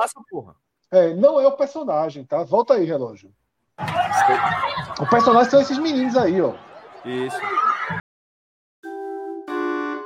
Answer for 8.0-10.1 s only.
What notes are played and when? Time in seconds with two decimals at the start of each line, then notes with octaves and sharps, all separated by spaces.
8.83 E4 G4 G5
9.48 D4 F4 F#4 G#4 C6